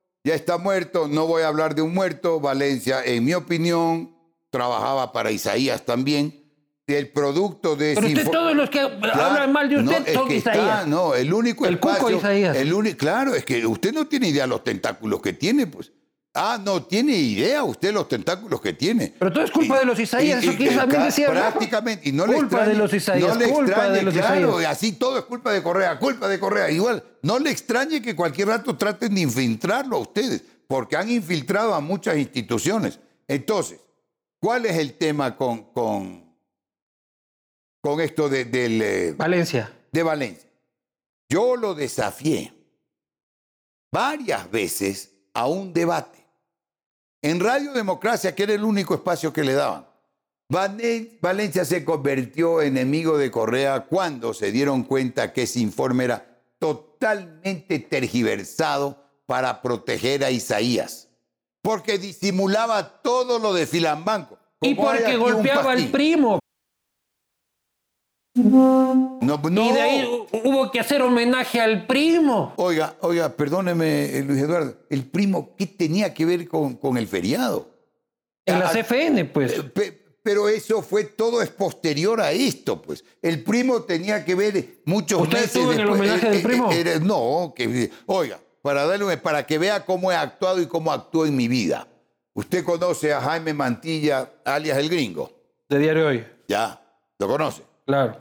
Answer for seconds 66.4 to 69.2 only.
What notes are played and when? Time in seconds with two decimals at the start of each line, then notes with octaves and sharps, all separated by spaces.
68.36 B3
68.43 G#3
68.50 C4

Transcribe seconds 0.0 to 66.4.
ya está muerto, no voy a hablar de un muerto. Valencia, en mi opinión, trabajaba para Isaías también el producto de Pero usted, todos los que hablan mal de usted son Isaías. no, el único el espacio. Isaías. El único, claro, es que usted no tiene idea de los tentáculos que tiene, pues. Ah, no tiene idea usted los tentáculos que tiene. Pero todo es culpa de los Isaías, eso quiere también decir. Prácticamente. Y no culpa le de los Isaías, no le culpa extrañe, de los claro, Isaías. así todo es culpa de Correa, culpa de Correa. Igual, no le extrañe que cualquier rato traten de infiltrarlo a ustedes, porque han infiltrado a muchas instituciones. Entonces, ¿cuál es el tema con, con con esto de, eh, Valencia. De Valencia. Yo lo desafié varias veces a un debate. En Radio Democracia, que era el único espacio que le daban. Valencia se convirtió en enemigo de Correa cuando se dieron cuenta que ese informe era totalmente tergiversado para proteger a Isaías, porque disimulaba todo lo de Filambanco. Y porque golpeaba al primo.